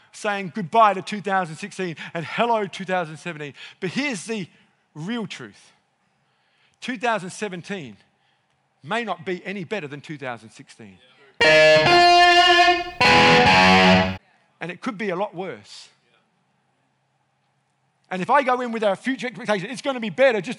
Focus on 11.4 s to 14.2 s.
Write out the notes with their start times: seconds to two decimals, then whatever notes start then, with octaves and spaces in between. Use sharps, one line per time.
11.41 A#4 D#5
11.87 F4
13.01 G#3 B3
13.46 F#2